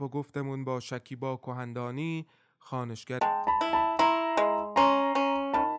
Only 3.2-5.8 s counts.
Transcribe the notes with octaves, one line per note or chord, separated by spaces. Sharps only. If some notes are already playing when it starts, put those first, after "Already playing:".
G#3 G5 A5
A5 B5
E4
A5 B5
E4 A#5 C6
G#3
C#4 A#5 C6
C#4
D#3 A5 B5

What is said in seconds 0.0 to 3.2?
و گفتمون با شکیبا کهندانی خانشگر